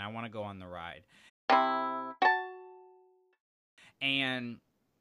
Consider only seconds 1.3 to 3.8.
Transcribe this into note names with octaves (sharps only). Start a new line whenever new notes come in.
C3 E4
F#4 A5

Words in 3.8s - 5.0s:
And